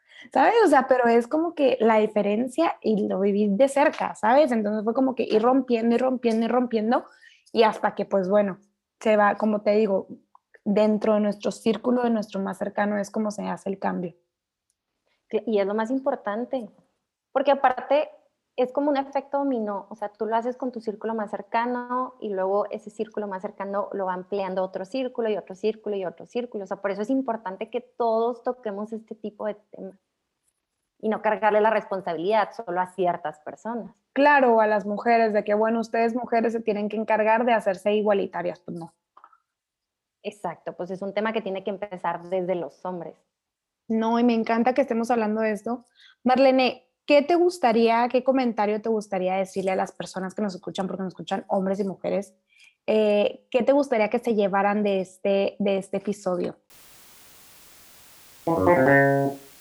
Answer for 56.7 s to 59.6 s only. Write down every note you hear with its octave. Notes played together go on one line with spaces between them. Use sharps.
E3
F#2
F3
C3
C#3